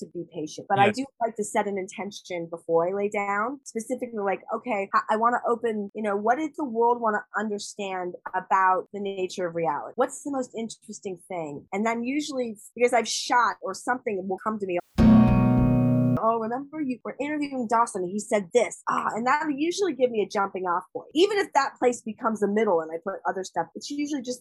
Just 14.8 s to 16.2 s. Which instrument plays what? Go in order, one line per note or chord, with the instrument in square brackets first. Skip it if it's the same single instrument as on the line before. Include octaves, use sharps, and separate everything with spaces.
[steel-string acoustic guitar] B2 F#3 A#3 D#4 [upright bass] A3
[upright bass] G#3
D#3